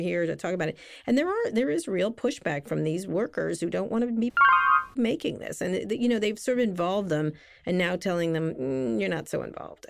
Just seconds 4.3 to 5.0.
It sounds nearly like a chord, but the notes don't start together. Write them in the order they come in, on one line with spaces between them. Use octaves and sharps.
F6 C#6 G6 C6 D#6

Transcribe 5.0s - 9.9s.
making this, and you know they've sort of involved them and now telling them mm, you're not so involved.